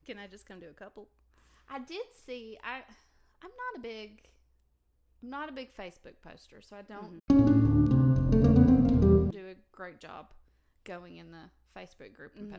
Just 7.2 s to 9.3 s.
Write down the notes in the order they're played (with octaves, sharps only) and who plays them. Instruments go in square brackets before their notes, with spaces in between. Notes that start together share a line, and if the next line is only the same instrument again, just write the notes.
[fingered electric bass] C#4
A2
D4
D2
C3
F1
A3
E2 C#3 A#3
B3
F1 C4
A#3
E2 B2
G3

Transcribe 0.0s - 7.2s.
can I just come to a couple? I did see I I'm not a big I'm not a big Facebook poster, so I don't mm-hmm.